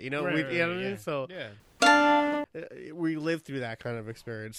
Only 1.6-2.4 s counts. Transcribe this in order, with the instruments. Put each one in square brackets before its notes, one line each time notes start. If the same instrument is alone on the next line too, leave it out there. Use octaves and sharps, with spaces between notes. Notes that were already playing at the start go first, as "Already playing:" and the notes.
[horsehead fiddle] D4 [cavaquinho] F5 A5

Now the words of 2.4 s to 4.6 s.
uh, we lived through that kind of experience.